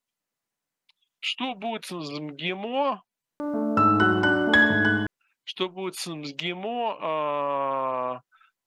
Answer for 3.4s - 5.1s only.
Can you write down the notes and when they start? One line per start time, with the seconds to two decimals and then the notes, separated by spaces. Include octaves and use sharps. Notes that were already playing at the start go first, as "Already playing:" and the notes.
Already playing: D4
3.54 A3
3.77 G#2 E6
4.00 F#3 F#6
4.23 D4 F#6
4.47 A3
4.53 G#6
4.70 G#2
4.85 F#6